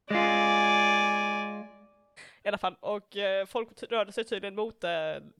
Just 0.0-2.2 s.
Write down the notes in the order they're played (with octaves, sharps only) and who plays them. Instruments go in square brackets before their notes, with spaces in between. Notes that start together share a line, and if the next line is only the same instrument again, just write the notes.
[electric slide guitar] G#3 F4 [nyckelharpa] D5 G#5